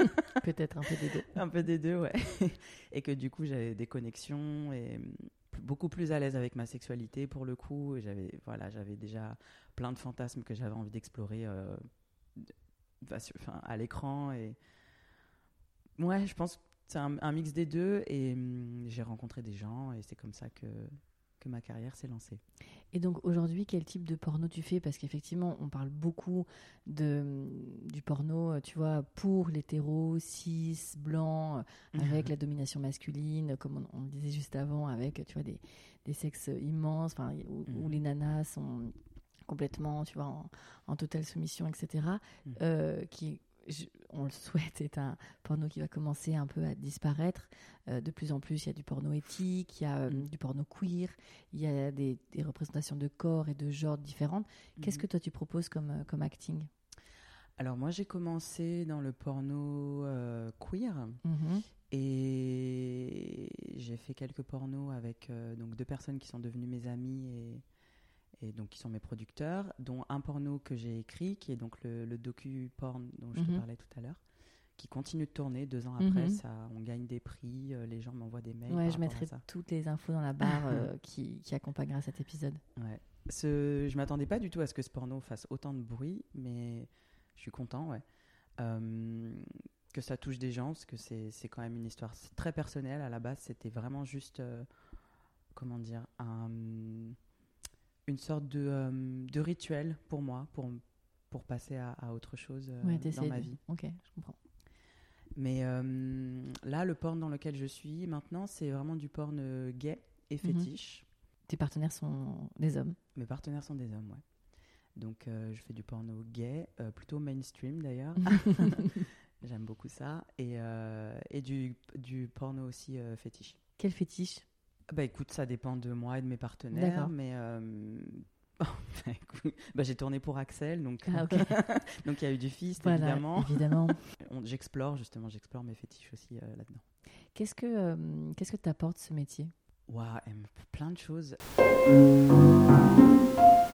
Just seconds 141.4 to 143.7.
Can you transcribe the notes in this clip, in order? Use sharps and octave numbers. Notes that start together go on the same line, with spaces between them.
C5
C#3
G1
C2
C4
F5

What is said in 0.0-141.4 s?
Peut-être un peu des deux. un peu des deux, ouais. et que du coup, j'avais des connexions et beaucoup plus à l'aise avec ma sexualité pour le coup. Et j'avais, voilà, j'avais déjà plein de fantasmes que j'avais envie d'explorer euh, enfin, à l'écran. Et ouais, je pense que c'est un, un mix des deux. Et hum, j'ai rencontré des gens et c'est comme ça que, que ma carrière s'est lancée. Et donc aujourd'hui, quel type de porno tu fais? Parce qu'effectivement, on parle beaucoup de, du porno, euh, tu vois, pour l'hétéro, cis, blanc, euh, avec la domination masculine, comme on, on le disait juste avant, avec, tu vois, des, des sexes immenses, enfin, où, où Mhm. les nanas sont complètement, tu vois, en, en totale soumission, etc. Mhm. euh, qui, je- on le souhaite, est un porno qui va commencer un peu à disparaître. Euh, de plus en plus, il y a du porno éthique, il y a euh, Mhm. du porno queer, il y a des, des représentations de corps et de genres différentes. Qu'est-ce Mhm. que toi tu proposes comme, euh, comme acting? Alors moi, j'ai commencé dans le porno euh, queer. Mhm. Et j'ai fait quelques pornos avec donc deux personnes qui sont devenues mes amies et, et donc qui sont mes producteurs, dont un porno que j'ai écrit, qui est donc le, le docu-porn dont je te Mhm. parlais tout à l'heure, qui continue de tourner. Deux ans après, Mhm. ça, on gagne des prix, euh, les gens m'envoient des mails. Ouais, je mettrai toutes les infos dans la barre euh, qui, qui accompagnera cet épisode. Ouais. Ce, je m'attendais pas du tout à ce que ce porno fasse autant de bruit, mais je suis content, ouais. Euh, que ça touche des gens, parce que c'est quand même une histoire très personnelle. À la base, c'était vraiment juste, comment dire, un- une sorte de, euh, de rituel pour moi, pour, pour passer à, à autre chose euh, ouais, dans ma vie. Ok, je comprends. Mais euh, là, le porn dans lequel je suis maintenant, c'est vraiment du porn gay et Mhm. fétiche. Tes partenaires sont des hommes. Mes partenaires sont des hommes, ouais. Donc, je fais du porno gay, plutôt mainstream d'ailleurs. J'aime beaucoup ça. Et, et du, du porno aussi fétiche. Quel fétiche? Bah écoute, ça dépend de moi et de mes partenaires. Mais euh, bah, j'ai tourné pour Axel, donc Ah, donc il y a eu du fist, Voilà, évidemment. évidemment. J'explore justement, j'explore mes fétiches aussi euh, là-dedans. Qu'est-ce que euh, qu'est-ce que t'apporte ce métier? Waouh, plein de choses.